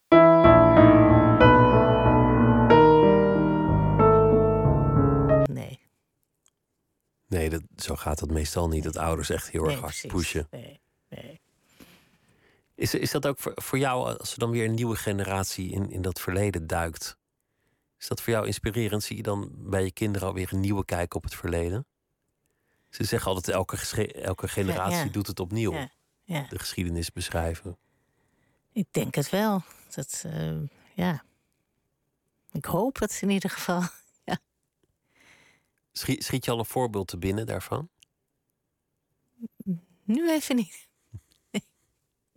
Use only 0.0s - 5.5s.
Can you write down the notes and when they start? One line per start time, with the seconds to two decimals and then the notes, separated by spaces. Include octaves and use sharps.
0.12 E3 E4
0.44 A#1 E4
0.77 A2 D#4
1.09 A#1
1.40 B1 B4
1.73 A3
2.05 B1
2.37 A#2
2.70 D#3 A#4
3.03 G3
3.35 D#3
3.68 G#1
3.99 A3 A4
4.32 A3
4.65 C#2
4.96 C#3
5.29 D#5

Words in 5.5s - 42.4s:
Nee. Nee, dat, zo gaat dat meestal niet. Dat ouders echt heel erg hard precies. pushen. Nee, nee. Is, is dat ook voor, voor jou, als er dan weer een nieuwe generatie in, in dat verleden duikt? Is dat voor jou inspirerend? Zie je dan bij je kinderen alweer een nieuwe kijk op het verleden? Ze zeggen altijd, elke, elke generatie Ja, ja. doet het opnieuw. Ja, ja. De geschiedenis beschrijven. Ik denk het wel. Dat, eh, ja. Ik hoop het in ieder geval. Ja. Schiet, schiet je al een voorbeeld te binnen daarvan? Nu even niet.